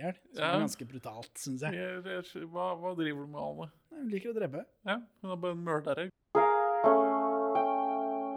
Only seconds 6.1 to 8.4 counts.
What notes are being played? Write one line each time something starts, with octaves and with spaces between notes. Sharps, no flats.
G#4 A#4 F5
A3 C#4
G5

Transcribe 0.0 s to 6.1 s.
hjel. Ja. ganske brutalt, syns jeg. Jeg, jeg, hva, hva driver du med, Anne? Hun liker å drepe. Ja, hun er bare en mordere.